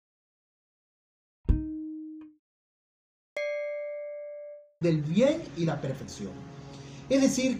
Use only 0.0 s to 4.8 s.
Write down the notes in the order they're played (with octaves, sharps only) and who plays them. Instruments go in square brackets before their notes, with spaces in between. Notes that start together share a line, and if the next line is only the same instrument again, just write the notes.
[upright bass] D#4
[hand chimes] D5 C7 C#7